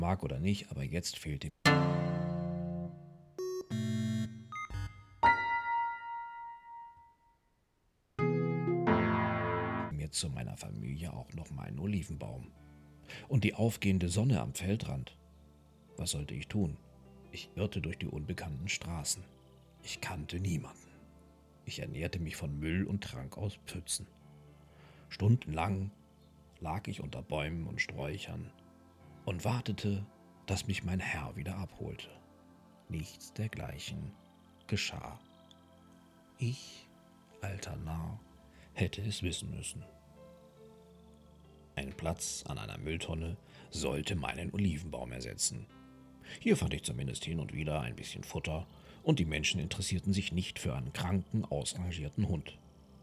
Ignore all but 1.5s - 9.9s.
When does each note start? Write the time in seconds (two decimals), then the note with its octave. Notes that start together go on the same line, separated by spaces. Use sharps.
1.65 F2 D3 D4
3.39 F#4
3.70 G#2 B2 A3
4.52 D#6 C7
4.70 A1 G2
5.23 A#5 F6 B6
8.19 C3 E3 B3 G#4
8.67 F4
8.87 F2 A2 C3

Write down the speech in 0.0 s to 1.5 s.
mag oder nicht, aber jetzt fehlte